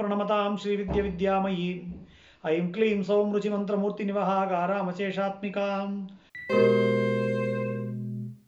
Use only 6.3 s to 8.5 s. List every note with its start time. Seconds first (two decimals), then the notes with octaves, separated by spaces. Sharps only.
6.35 B6
6.50 B2 G#3 G4 A#4 C5